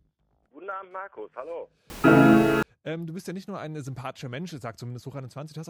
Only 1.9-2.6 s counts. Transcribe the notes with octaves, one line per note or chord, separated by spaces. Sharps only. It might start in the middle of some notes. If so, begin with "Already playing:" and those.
C#3 E3 A3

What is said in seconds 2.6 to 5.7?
Ähm, du bist ja nicht nur ein sympathischer Mensch, sagt zumindest Hoch 21, du hast